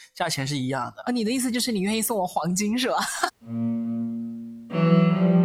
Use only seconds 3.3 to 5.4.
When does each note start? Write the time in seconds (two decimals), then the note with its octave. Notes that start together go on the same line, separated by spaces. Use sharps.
3.43 A#2
4.71 E3 F#3
5.14 F3 G3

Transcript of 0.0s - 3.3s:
价钱是一样的。啊，你的意思就是你愿意送我黄金是吧？